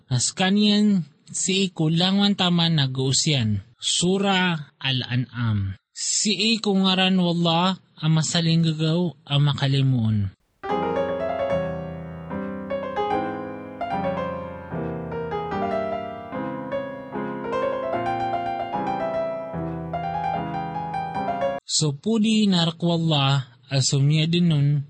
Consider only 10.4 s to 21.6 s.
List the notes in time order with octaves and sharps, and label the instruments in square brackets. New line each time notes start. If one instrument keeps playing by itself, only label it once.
[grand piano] G4
F2 E3 G3 C4 G#4
A#4
C#5
C#5
E5
F5
C#5
E2 C3 G3 C#5
G2 G3 C4
C#5
C5
G#4
G#2 E3 G#3 C4 G5
F5
F2 C#3 G3 G5
C#5
C5
E2 C3 E3 A#3
A#4
G#4
G2 G3 A#3 G4
F5
E5
F5
C#3 E3 G#3 C4
C#5
C#3 F3 G#3 C4
A#4
C5
C#5
C5
E5
A#2 F3 C4 F5
G5
G5
F5
G5
F5
C#3 E3 G3 C4 G#5
G5
E5
E5
E2 C3 E3
F5
G5
G#5
G5
E2 C#3 E3 G#3 F5
G5
G#5
G5
C#3 G3 C4 G5
F5
C#5